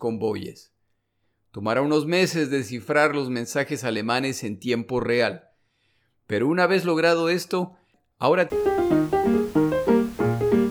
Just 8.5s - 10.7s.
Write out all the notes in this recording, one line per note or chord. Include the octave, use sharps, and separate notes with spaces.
G#4
G4
F4
D#3 D#4
G4
G3 A#3
G#4
D#3 A#4
C5
G3 A#3 A#4
A#2 G#4
G#4
G3 A#3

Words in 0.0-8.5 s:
convoyes. Tomará unos meses descifrar los mensajes alemanes en tiempo real, pero una vez logrado esto, ahora